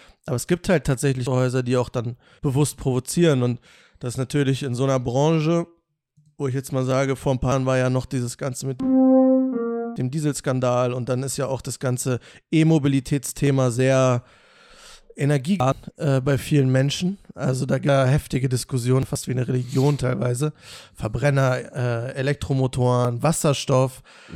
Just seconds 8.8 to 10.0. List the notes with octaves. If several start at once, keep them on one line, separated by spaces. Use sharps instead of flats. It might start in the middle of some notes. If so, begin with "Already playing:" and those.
Already playing: C4
A#3